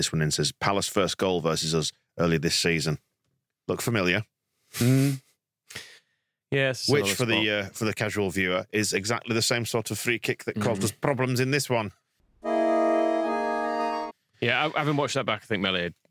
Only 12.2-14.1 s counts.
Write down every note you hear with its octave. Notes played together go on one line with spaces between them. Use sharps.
A#3 E4 G#4 D#5
A#3 D#4 G#4 G#5
A#5
D#6
C#6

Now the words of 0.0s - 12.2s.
this one in. Says Palace first goal versus us earlier this season. Look familiar? Mm, Yes, Which for the uh, for the casual viewer is exactly the same sort of free kick that caused us problems in this one.